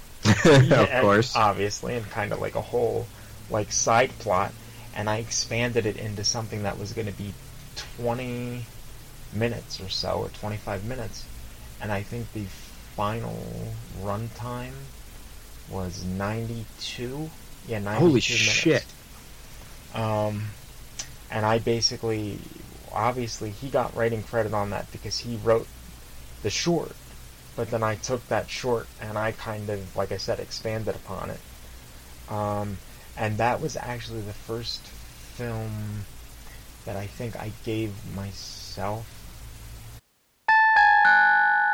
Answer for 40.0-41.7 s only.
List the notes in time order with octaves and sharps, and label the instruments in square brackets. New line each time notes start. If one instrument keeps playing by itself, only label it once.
[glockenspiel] A5 A6
G#5 G#6
F#6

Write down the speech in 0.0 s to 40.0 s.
of course. obviously, and kind of like a whole like side plot, and I expanded it into something that was going to be 20 minutes or so, or 25 minutes, and I think the final runtime was 92. Yeah, 92 Holy minutes. shit. Um, and I basically, obviously, he got writing credit on that because he wrote the short. But then I took that short and I kind of, like I said, expanded upon it. Um, and that was actually the first film that I think I gave myself.